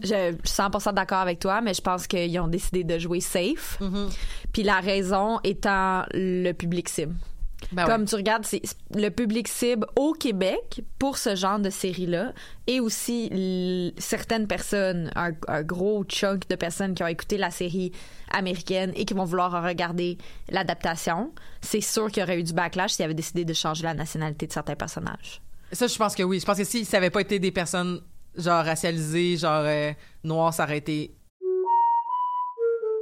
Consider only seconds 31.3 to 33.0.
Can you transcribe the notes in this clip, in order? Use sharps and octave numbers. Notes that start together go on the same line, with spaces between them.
F#4
A#5
B5
A#4
A4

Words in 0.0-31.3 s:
je suis 100% d'accord avec toi, mais je pense qu'ils ont décidé de jouer safe. Mm-hmm. Puis la raison étant le public cible. Ben Comme tu regardes, c'est le public cible au Québec pour ce genre de série-là et aussi certaines personnes, un, un gros chunk de personnes qui ont écouté la série américaine et qui vont vouloir regarder l'adaptation. C'est sûr qu'il y aurait eu du backlash s'ils avaient décidé de changer la nationalité de certains personnages. Ça je pense que oui, je pense que si ça avait pas été des personnes genre racialisées, genre euh, noires, ça aurait été